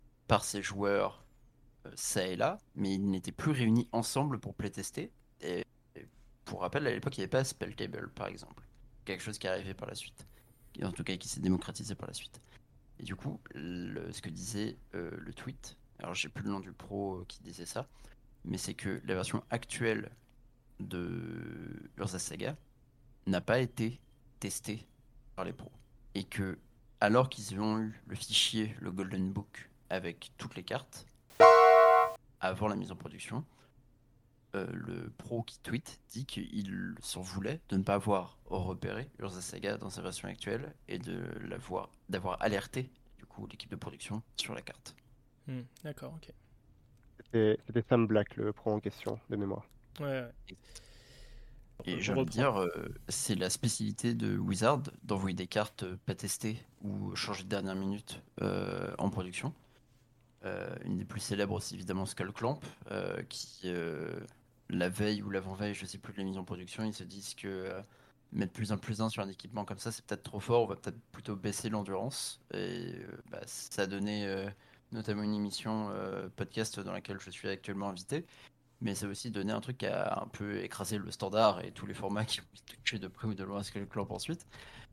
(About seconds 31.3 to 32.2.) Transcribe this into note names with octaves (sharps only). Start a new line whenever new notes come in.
A#4 E5 F#5 C6 C#6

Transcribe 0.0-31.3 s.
par ces joueurs euh, ça et là, mais ils n'étaient plus réunis ensemble pour playtester. Et, pour rappel, à l'époque, il n'y avait pas Spelltable, par exemple. Quelque chose qui est arrivé par la suite. En tout cas, qui s'est démocratisé par la suite. Et du coup, ce que disait euh, le tweet, alors j'ai plus le nom du pro euh, qui disait ça, mais c'est que la version actuelle de Urza Saga n'a pas été testée par les pros. Et que, alors qu'ils ont eu le fichier, le Golden Book, avec toutes les cartes,